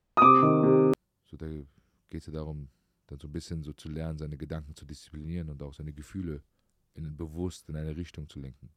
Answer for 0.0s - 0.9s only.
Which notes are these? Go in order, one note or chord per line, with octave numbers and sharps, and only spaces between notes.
D#6
C3 D6
D#3
C3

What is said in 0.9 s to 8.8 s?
So, da geht es ja darum, dann so ein bisschen so zu lernen, seine Gedanken zu disziplinieren und auch seine Gefühle in, bewusst in eine Richtung zu lenken.